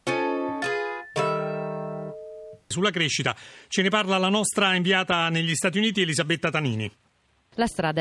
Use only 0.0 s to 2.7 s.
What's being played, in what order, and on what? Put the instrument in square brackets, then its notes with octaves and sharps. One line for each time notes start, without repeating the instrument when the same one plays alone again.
[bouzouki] C#4 D#4 A4 [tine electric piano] F4 C5 D#5
[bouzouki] F4 G#4 B4 [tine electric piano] A6
[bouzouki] D#3 G3 E5 [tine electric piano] A4 D#5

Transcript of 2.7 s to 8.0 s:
sulla crescita. Ce ne parla la nostra inviata negli Stati Uniti, Elisabetta Tanini. La strada